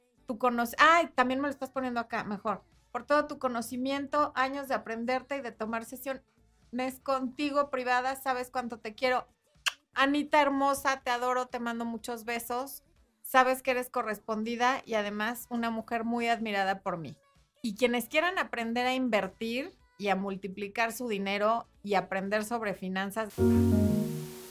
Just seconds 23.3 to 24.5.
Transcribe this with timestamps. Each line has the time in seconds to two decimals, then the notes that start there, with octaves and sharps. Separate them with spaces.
23.38 F#2 F#3 A#3
23.55 F#2
23.72 G#3
23.90 D#3